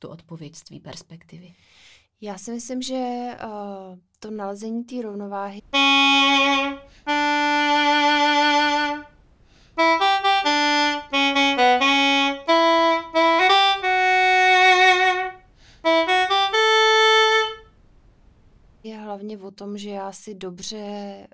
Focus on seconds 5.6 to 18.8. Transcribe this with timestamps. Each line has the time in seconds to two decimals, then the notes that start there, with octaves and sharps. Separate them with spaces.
5.74 C#4
7.08 D4
9.78 E4
10.01 G4
10.24 G4
10.45 D4
11.13 C#4
11.35 C#4
11.58 B3
11.81 C#4
12.49 E4
13.15 E4
13.40 F#4
13.49 G4
13.83 F#4
15.85 E4
16.08 F#4
16.30 G4
16.54 A4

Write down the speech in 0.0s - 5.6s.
tu odpověď z tvý perspektivy? Já si myslím, že uh, to nalezení té rovnováhy